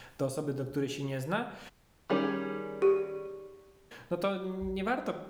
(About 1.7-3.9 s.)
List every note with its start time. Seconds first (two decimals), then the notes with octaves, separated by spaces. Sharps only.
2.10 D#3 G3 C#4 G#4
2.82 G4